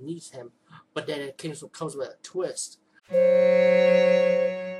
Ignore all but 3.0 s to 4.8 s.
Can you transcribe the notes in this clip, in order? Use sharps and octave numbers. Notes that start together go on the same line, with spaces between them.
F#3 C5 C#5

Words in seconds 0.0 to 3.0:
needs him. But then it comes, comes with a twist,